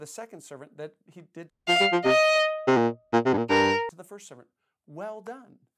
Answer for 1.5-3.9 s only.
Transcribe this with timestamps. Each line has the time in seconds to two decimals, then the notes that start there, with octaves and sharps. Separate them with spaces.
1.68 F3 F5
1.80 G3
1.92 F3
2.05 C3 D#5
2.67 C3
2.77 A#2
3.13 A#2
3.26 C3
3.33 G2
3.37 A#2
3.49 G2 A#4